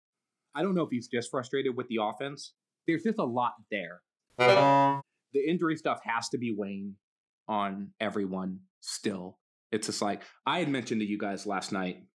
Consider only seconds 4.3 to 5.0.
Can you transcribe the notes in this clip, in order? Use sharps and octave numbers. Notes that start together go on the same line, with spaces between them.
B2
G3
C#3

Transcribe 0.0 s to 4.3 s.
I don't know if he's just frustrated with the offense. There's just a lot there.